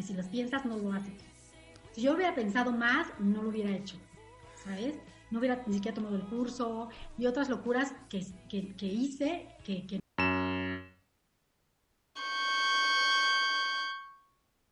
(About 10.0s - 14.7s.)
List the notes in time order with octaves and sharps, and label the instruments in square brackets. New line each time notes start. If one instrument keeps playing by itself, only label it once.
[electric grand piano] F#2 E7
[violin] C#6 G6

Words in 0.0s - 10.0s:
si las piensas no lo haces. Si yo hubiera pensado más, no lo hubiera hecho, ¿sabes? No hubiera ni siquiera tomado el curso y otras locuras que, que, que hice que, que